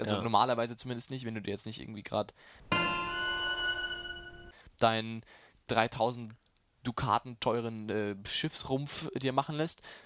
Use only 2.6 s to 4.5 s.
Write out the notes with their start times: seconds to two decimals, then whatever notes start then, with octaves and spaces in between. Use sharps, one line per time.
2.72 F4 A5
3.11 F#6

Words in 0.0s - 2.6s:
Also ja. normalerweise zumindest nicht, wenn du dir jetzt nicht irgendwie gerade